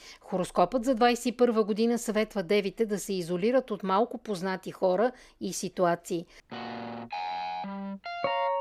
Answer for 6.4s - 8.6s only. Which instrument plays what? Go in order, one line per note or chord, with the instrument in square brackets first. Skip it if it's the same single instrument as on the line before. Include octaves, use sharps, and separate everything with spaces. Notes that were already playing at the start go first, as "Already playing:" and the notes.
[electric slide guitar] A#2 F#4
F#5 G#5
G3
F5
[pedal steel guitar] C#5 A#5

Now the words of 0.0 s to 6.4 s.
Хороскопът за 21 година съветва девите да се изолират от малко познати хора и ситуации.